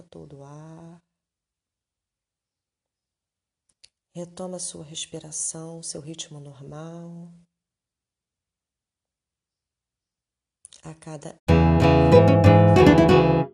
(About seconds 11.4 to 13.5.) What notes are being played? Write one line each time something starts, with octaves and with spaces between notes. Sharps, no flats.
E2 C#3 E3
E2 C#3 E3
G#2 E3 B4
C#4
G#2 E3 D4
D2 C#3 E3 F#4
D4
E4
D2 C#3 E3 F#4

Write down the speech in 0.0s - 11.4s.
todo o ar. Retoma sua respiração, seu ritmo normal. A cada